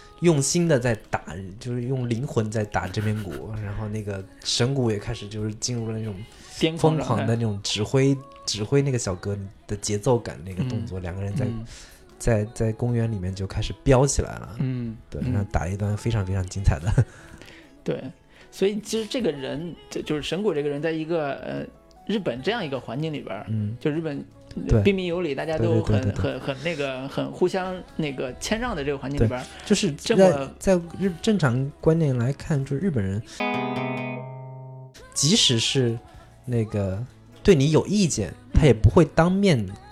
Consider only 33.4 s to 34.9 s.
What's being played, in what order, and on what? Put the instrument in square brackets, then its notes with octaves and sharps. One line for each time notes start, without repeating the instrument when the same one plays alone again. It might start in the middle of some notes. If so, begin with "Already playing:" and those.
Already playing: [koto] G#3 [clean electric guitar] B3
[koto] C3
C3
C3